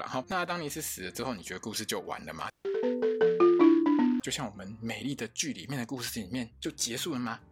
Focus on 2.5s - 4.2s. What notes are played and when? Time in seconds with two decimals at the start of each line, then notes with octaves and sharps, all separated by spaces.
2.65 G4
2.74 A4
2.83 B3 B4
3.02 A4
3.21 F3 A4
3.40 F4
3.59 D4 E4
3.86 D4
3.99 B3